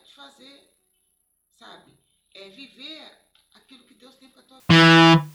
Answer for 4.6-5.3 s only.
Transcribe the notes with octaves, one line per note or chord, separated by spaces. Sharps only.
E3